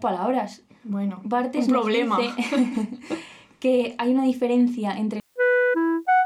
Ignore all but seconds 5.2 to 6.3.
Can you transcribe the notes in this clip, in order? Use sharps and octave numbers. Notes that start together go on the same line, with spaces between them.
B4
E4
F#5